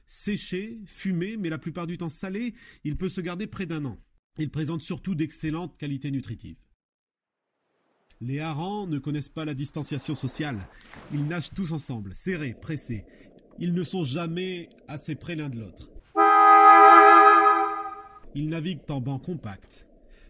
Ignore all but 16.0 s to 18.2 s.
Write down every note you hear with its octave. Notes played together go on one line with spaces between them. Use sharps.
E4 G#4 G5 D#6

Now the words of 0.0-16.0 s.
séché, fumé, mais la plupart du temps salé. Il peut se garder près d'un an. Il présente surtout d'excellentes qualités nutritives. Les harengs ne connaissent pas la distanciation sociale. Ils nagent tous ensemble, serrés, pressés. Ils ne sont jamais assez près l'un de l'autre.